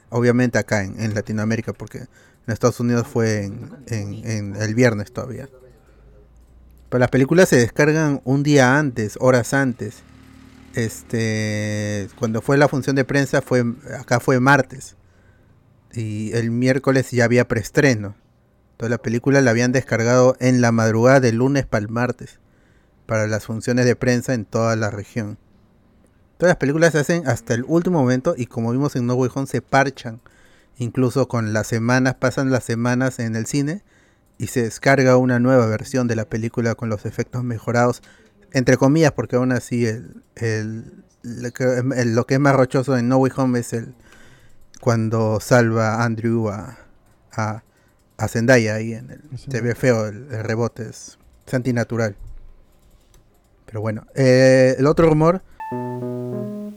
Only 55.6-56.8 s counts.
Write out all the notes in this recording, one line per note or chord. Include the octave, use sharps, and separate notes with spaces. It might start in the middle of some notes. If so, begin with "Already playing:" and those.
Already playing: A5
B2
B2
G#3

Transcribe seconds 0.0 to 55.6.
Obviamente acá en, Latinoamérica. Porque en Estados Unidos fue en el viernes todavía. Pero las películas se descargan un día antes, horas antes. Este, cuando fue la función de prensa fue acá fue martes y el miércoles ya había preestreno. Toda la película la habían descargado en la madrugada del lunes para el martes para las funciones de prensa en toda la región. Todas las películas se hacen hasta el último momento y como vimos en No Way Home se parchan. Incluso con las semanas, pasan las semanas en el cine y se descarga una nueva versión de la película con los efectos mejorados, entre comillas, porque aún así el, lo, que, es más rochoso en No Way Home es el cuando salva Andrew a, a, a Zendaya ahí en el, se ve feo el, el rebote, es, es antinatural. Pero bueno, eh, el otro rumor